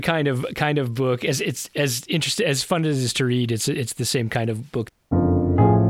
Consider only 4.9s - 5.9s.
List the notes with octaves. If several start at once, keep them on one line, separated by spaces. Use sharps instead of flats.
F#1 F2 D3 F3
A1 A2 F3 G#4